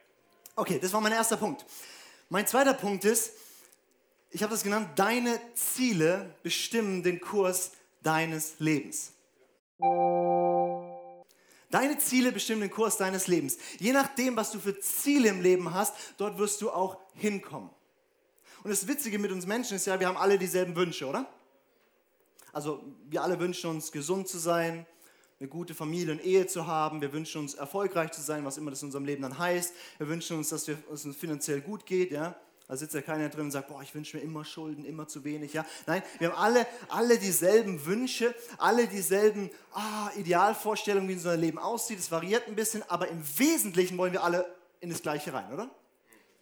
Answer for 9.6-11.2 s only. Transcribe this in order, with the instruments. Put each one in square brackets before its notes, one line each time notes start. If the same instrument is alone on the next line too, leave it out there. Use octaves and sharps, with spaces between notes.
[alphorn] F3 [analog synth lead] G5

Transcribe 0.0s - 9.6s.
Okay, das war mein erster Punkt. Mein zweiter Punkt ist, ich habe das genannt, deine Ziele bestimmen den Kurs deines Lebens.